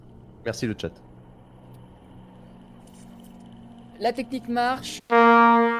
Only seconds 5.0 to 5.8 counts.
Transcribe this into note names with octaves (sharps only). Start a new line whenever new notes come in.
A#3